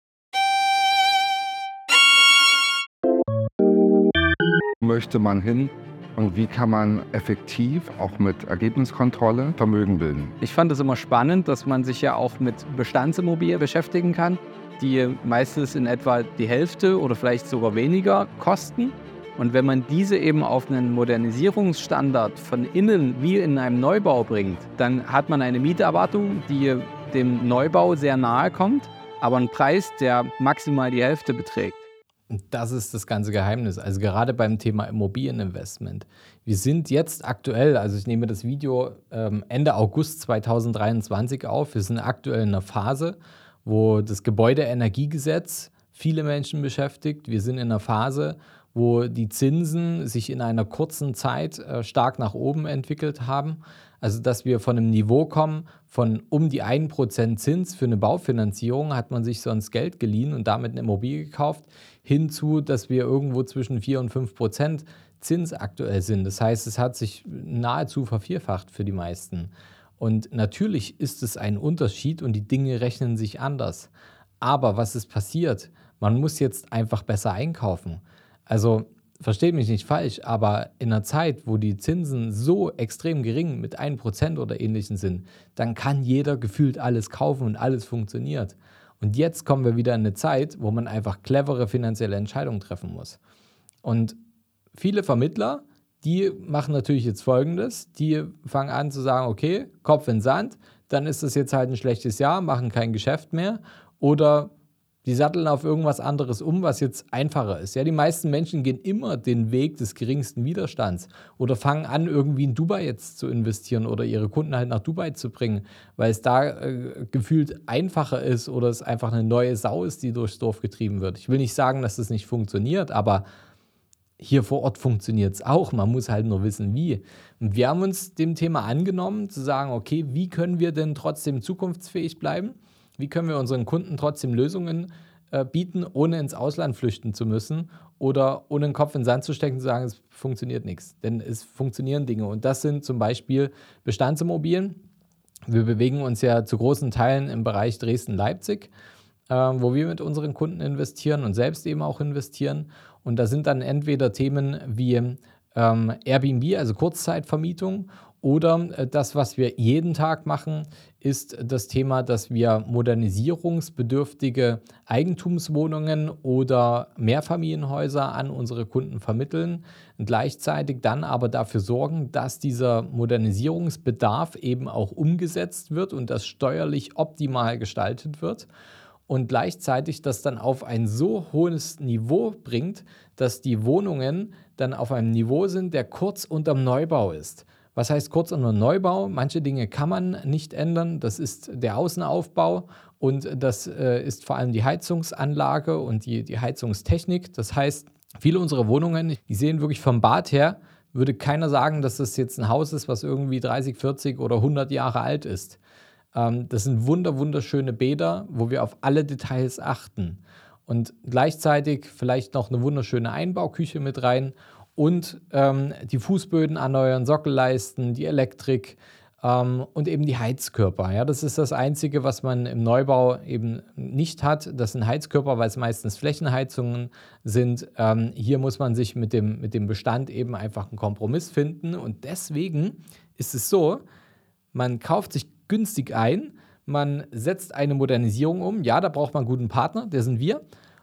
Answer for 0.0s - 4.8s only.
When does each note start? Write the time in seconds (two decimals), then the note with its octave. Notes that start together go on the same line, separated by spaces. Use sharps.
0.34 G5
1.89 C#6 F6
3.04 C4 E4 F4 A4 C5
3.28 A2 C#5
3.59 G3 A#3 D#4 G4
4.15 E2 E4 D6 G6 A6
4.40 E3 F3 G#4 F#6 G6
4.60 G#4 A#5